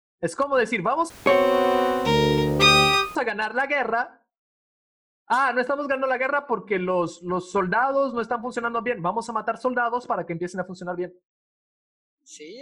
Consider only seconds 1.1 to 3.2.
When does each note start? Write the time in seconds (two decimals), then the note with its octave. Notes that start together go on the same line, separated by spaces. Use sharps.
1.27 B3 C4 F#4 C#5
2.05 D2 A#4
2.60 G4 D#6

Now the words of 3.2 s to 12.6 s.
a ganar la guerra. Ah, no estamos ganando la guerra porque los, los soldados no están funcionando bien. Vamos a matar soldados para que empiecen a funcionar bien. Sí,